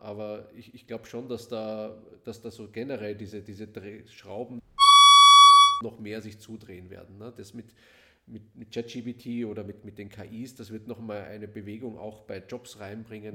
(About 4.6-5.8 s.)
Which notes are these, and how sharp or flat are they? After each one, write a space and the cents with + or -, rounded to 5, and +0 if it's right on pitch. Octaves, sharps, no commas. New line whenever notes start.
C#6 +40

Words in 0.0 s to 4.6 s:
Aber ich, ich glaube schon, dass da, dass da so generell diese, diese Dreh Schrauben